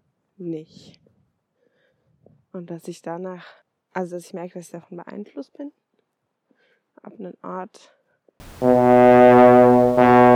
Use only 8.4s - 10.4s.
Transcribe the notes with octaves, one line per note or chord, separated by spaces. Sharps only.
B2
B2